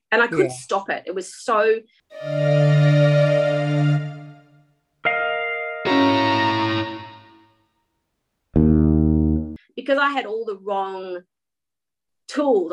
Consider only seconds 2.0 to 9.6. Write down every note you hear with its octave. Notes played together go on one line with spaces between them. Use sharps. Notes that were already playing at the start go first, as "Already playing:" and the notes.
D3 D5 D#5 F5 F6
A#4 D#5 F5
C#4 E4 F#4 C#5 A#5
D#2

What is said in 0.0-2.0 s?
And I couldn't yeah. stop it. It was so